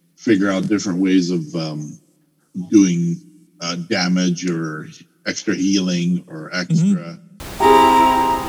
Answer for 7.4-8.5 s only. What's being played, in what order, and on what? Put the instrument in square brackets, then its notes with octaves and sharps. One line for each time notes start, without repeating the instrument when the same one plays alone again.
[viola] C4 E4 [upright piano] G4 G#4 [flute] A#5